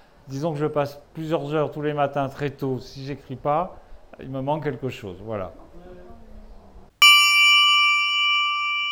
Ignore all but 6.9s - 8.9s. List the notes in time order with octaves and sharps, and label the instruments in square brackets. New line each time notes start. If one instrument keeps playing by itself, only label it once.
[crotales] D6 D7 F#7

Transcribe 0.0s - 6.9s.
disons que je passe plusieurs heures tous les matins très tôt, si j'écris pas, il me manque quelque chose, voilà.